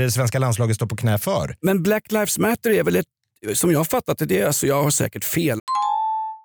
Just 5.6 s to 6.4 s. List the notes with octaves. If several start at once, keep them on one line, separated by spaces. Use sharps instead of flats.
C6
G#5
A5